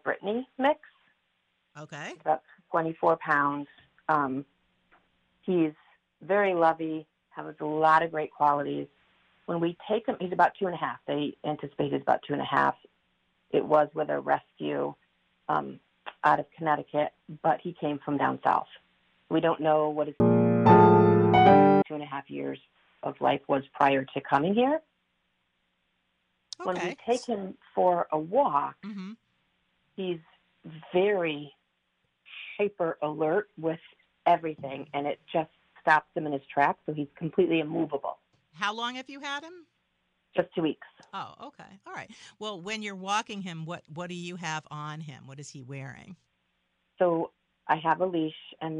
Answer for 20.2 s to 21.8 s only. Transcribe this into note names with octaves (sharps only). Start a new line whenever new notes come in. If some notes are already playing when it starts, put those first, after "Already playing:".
Already playing: A#2 F3 G#3
A2 F3 G#3 A5
F#5
D3 G3 G5